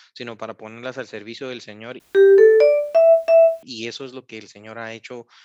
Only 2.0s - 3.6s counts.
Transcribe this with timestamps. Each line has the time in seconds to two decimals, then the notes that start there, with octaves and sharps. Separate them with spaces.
2.15 G4
2.38 A4
2.60 D5
2.95 E5
3.28 E5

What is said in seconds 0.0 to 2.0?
sino para ponerlas al servicio del Señor.